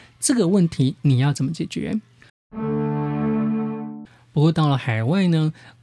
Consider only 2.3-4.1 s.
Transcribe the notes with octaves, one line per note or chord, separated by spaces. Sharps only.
D3 A3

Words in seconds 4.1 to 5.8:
不过到了海外呢，